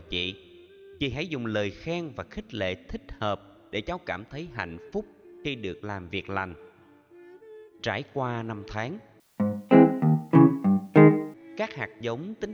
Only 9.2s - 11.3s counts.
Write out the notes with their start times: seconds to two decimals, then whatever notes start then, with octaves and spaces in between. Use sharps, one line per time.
9.40 G#2
9.71 E3 G#3 C4
10.02 D#2
10.33 C#3 E3
10.64 G2
10.96 D#3 G#3